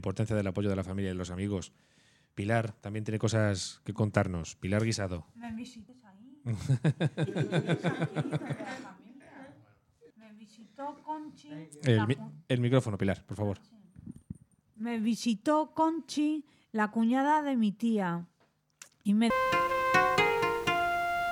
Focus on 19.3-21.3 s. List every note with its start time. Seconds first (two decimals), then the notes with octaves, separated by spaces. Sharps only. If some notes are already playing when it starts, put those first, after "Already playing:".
Already playing: C5
19.52 F4
19.69 C5
19.94 F#4
20.18 G#4 A#4
20.42 F4
20.67 F4 F5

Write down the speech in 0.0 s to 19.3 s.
importancia del apoyo de la familia y de los amigos. Pilar también tiene cosas que contarnos. Pilar Guisado. Me visites ahí. Me visitó Conchi. El, el micrófono, Pilar, por favor. Me visitó Conchi, la cuñada de mi tía, y me